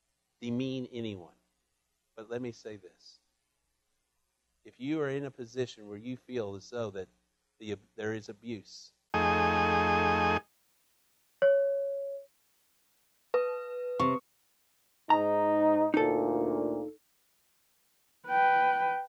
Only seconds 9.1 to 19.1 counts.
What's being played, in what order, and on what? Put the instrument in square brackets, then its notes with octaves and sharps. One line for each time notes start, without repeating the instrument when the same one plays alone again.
[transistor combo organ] F2 A3 D#4 G#4 G#5 D#6
[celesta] C#5
[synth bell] B4 [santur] D#6
[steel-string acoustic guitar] C3 [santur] C#6
[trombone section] G#2 D#4 [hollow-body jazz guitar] A#5
[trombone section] D2 A#2 [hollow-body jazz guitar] D#4 A4
[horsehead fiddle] B4 G5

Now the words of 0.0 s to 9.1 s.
demean anyone. But let me say this. If you are in a position where you feel as though that the, there is abuse,